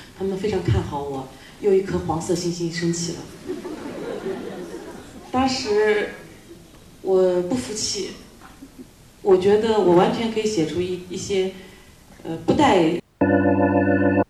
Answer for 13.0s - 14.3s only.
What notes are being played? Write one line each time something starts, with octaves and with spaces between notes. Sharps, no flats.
G2 C#4 D4 F4 B4 A5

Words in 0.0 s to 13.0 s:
他们非常看好我，又一颗黄色星星升起了。当时我不服气，我觉得我完全可以写出一一些，呃，不带